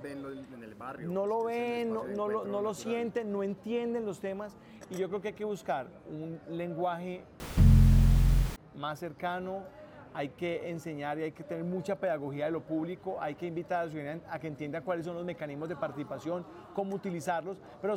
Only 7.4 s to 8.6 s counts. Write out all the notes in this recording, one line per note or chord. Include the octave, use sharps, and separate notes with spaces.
F1 D#3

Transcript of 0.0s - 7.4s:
No lo ven en el barrio. No lo ven, no, lo, no lo sienten, no entienden los temas. Y yo creo que hay que buscar un lenguaje